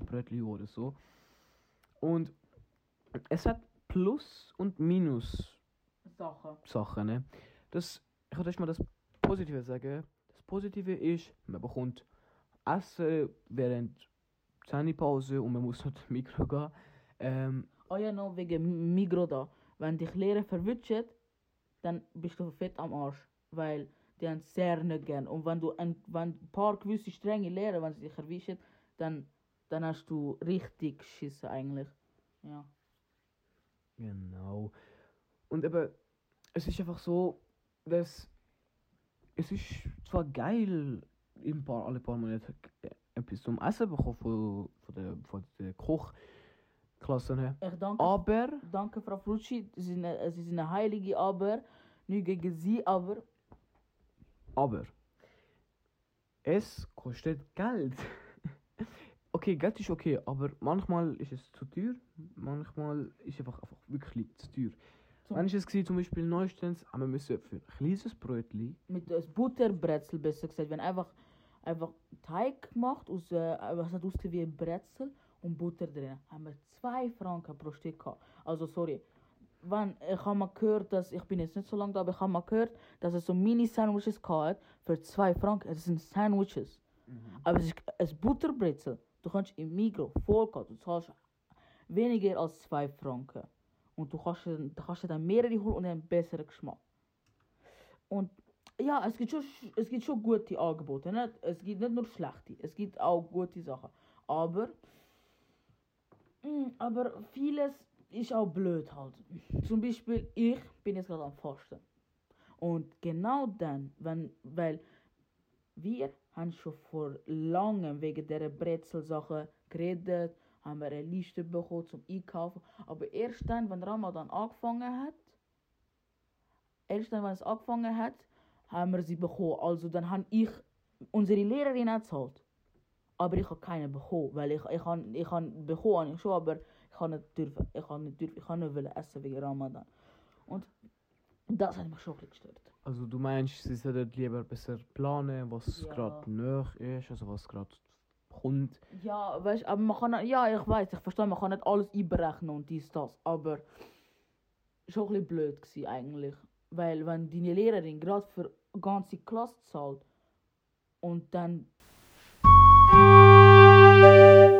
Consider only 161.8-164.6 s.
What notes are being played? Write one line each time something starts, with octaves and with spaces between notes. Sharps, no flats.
F#1 C#6
G#2 G4
D5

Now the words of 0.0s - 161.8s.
Brötchen oder so. Und es hat Plus- und Minus Sachen. Sachen. Ne? Das, ich kann euch mal das Positive sagen. Das Positive ist, man bekommt Essen während Zähnepause und man muss nicht ins Mikro gehen. Ähm, Ja, noch wegen Migro da. Wenn dich Lehrer verwünschen, dann bist du fett am Arsch. Weil die haben sehr nicht gern. Und wenn du ein, wenn ein paar gewisse strenge Lehrer, wenn sie dich erwischen, dann, dann hast du richtig geschissen eigentlich. Ja. Genau. Und eben, es ist einfach so, dass es ist zwar geil, ein paar, alle paar Monate etwas zum Essen bekommen von, von der, von der Kochklasse her. Ich danke, Aber, danke Frau Frutschi. Sie sind, eine- sie sind eine Heilige, aber nicht gegen sie, aber aber, es kostet Geld. okay, Geld ist okay, aber manchmal ist es zu teuer, manchmal ist es einfach, einfach wirklich zu teuer. Wenn ich es gesehen, zum Beispiel neuestens, haben wir müssen für ein kleines Brötchen mit das Butterbrezel besser gesagt, wenn einfach einfach Teig gemacht aus äh, was hat ausgesehen wie ein Brezel und Butter drin, haben wir zwei Franken pro Stück gehabt. Also sorry, wenn ich habe mal gehört, dass ich bin jetzt nicht so lange da, aber ich habe mal gehört, dass es so Mini Sandwiches gehabt hat für zwei Franken. Es sind Sandwiches, aber es ist ein Butterbrezel. Du kannst im Migro vollkommen, du zahlst weniger als zwei Franken und du kannst, du kannst dann mehrere holen und einen besseren Geschmack. Und ja, es gibt schon, es gibt schon gute Angebote. Nicht? Es gibt nicht nur schlechte, es gibt auch gute Sachen. Aber, aber vieles ist auch blöd halt. Zum Beispiel, ich bin jetzt gerade am Fasten. Und genau dann, wenn, weil wir haben schon vor langem wegen dieser Brezel-Sache geredet, haben wir eine Liste bekommen zum Einkaufen. Aber erst dann, wenn Ramadan angefangen hat, erst dann, wenn es angefangen hat, haben wir sie bekommen. Also dann habe ich unsere Lehrerin gezahlt. Aber ich habe keine bekommen, weil ich, ich habe ich bekommen, habe ich schon, aber ich habe nicht dürfen, ich habe nicht dürfen, ich habe nicht wollen essen wegen Ramadan. Und das hat mich schon gestört. Also du meinst, sie sollten lieber besser planen, was Ja. gerade nach ist, also was gerade kommt. Ja, weißt aber man kann, ja, ich weiß, ich verstehe, man kann nicht alles einberechnen und dies, das, aber schon ein bisschen blöd gewesen eigentlich. Weil wenn deine Lehrerin gerade für eine ganze Klasse zahlt und dann